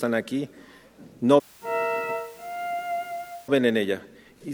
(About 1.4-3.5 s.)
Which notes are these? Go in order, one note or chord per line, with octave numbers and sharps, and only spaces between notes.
A#4 E5
F5